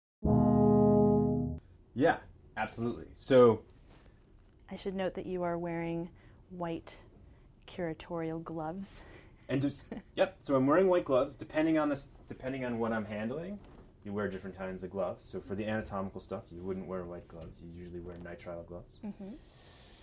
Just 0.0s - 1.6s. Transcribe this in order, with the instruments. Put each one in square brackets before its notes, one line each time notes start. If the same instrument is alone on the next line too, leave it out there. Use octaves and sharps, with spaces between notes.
[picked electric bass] D#2 B2 [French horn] G#3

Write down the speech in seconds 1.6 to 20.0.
Yeah, absolutely. So I should note that you are wearing white curatorial gloves. And just yep. So I'm wearing white gloves. Depending on this, depending on what I'm handling, you wear different kinds of gloves. So for the anatomical stuff, you wouldn't wear white gloves. You usually wear nitrile gloves. Mm-hmm.